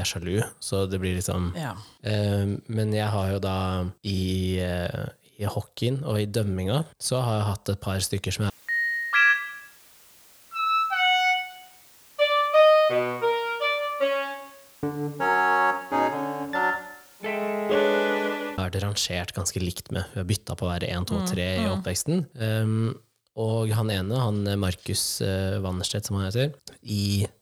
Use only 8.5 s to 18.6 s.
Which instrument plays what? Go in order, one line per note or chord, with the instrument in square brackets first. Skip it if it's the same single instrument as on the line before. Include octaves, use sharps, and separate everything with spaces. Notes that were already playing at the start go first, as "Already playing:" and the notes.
[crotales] A#6
D6 F6 G#6 B6 D7 E7
[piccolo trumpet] E6
F#5
[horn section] D5
D#5
B2
A#4
D5
C#4
[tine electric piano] D3
[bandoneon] F#3 C#4 C#5 [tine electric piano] A#4
[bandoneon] B2 D#4 G#4 [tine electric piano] C#4
[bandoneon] D3
[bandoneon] F#3 D4 [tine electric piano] F6 A6
[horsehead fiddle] G#3 [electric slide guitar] A4 E5 G5
[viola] D4 B4 [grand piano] G#4 C#5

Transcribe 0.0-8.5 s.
er sjalu, så det blir liksom Ja. uh, men jeg har jo da i, i hockeyen og i dømminga så har jeg hatt et par stykker som jeg